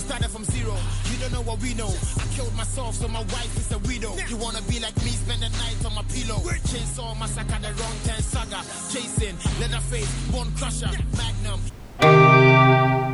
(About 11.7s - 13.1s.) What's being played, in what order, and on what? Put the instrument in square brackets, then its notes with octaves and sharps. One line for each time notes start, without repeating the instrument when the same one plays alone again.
[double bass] C3 [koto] D#3 [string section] G4 [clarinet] D6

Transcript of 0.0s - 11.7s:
started from zero. You don't know what we know. I killed myself, so my wife is a widow. You wanna be like me, spend the night on my pillow. Chainsaw massacre, the wrong ten saga. Jason, Leatherface, Bone Crusher, Magnum,